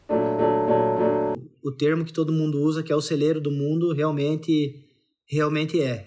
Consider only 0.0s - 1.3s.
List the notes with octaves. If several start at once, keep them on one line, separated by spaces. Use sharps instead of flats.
A#2 F#3 A3 D4
A#2 F#3 A3 D4
A#2 F#3 A3 D4
A#2 F#3 A3 D4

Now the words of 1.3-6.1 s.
o termo que todo mundo usa, que é o celeiro do mundo, realmente, realmente é.